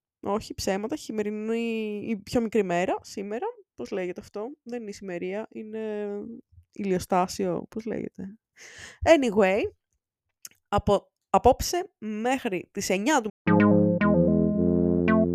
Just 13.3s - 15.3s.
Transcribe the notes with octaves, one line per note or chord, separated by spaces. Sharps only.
G#2 F3
G#3
F3
E2 G#3
F3
G#3
F2
A3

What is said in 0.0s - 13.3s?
όχι ψέματα, χειμερινή ή πιο μικρή μέρα, σήμερα, πώς λέγεται αυτό, δεν είναι ησημερία, είναι ηλιοστάσιο, πώς λέγεται. Anyway, από απόψε μέχρι τις 9 του